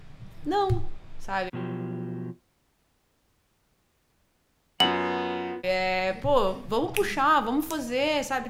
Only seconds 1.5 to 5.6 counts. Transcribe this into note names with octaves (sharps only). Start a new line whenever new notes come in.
B2 F3 F#3 G4
F#2 B3 F4 F#5 F#7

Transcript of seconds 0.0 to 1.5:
não, sabe?